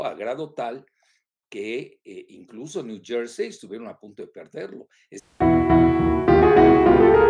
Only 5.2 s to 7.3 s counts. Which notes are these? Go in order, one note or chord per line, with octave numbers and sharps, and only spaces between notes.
E2 B2 E4 F#4
E2 B2 E4 F#4
D#2 D#3
D#2 D#3 F4 G4
F#4 G#4
C#2 B2 E4 F#4
C#2 B2 F4 G4
G4 A4
G#4 A#4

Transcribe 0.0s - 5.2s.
a grado tal que incluso New Jersey estuvieron a punto de perderlo. Es